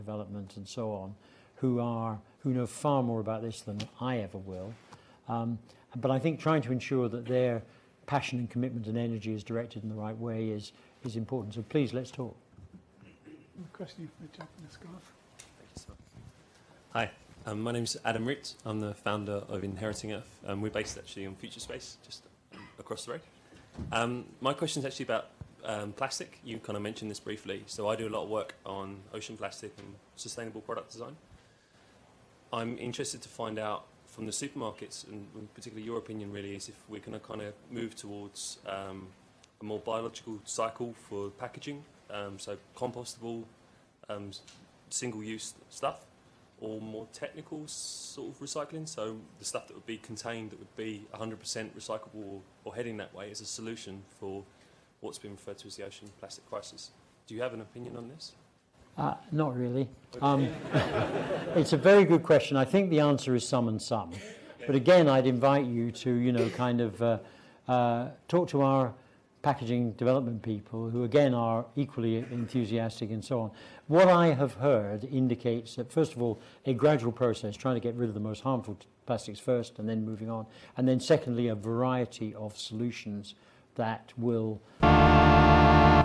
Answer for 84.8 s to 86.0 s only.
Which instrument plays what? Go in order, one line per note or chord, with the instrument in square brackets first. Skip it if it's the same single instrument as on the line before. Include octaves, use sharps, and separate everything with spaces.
[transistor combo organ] D#2 D3 A3 F4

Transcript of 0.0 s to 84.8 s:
development and so on who are who know far more about this than I ever will. Um, but I think trying to ensure that their passion and commitment and energy is directed in the right way is is important. So please let's talk. A question for the chap in the scarf. Hi, um, my name's Adam Root. I'm the founder of Inheriting Earth. Um, we're based actually on Future Space, just across the road. Um, my question is actually about um, plastic. You kind of mentioned this briefly. So I do a lot of work on ocean plastic and sustainable product design. I'm interested to find out from the supermarkets, and particularly your opinion really, is if we're going to kind of move towards um, a more biological cycle for packaging, um, so compostable, um, single-use stuff, or more technical sort of recycling, so the stuff that would be contained that would be 100% recyclable or, or heading that way as a solution for what's been referred to as the ocean plastic crisis. Do you have an opinion on this? Uh, not really. Um, it's a very good question. I think the answer is some and some. But again, I'd invite you to, you know, kind of uh, uh, talk to our packaging development people who, again, are equally enthusiastic and so on. What I have heard indicates that, first of all, a gradual process, trying to get rid of the most harmful plastics first and then moving on. And then, secondly, a variety of solutions that will,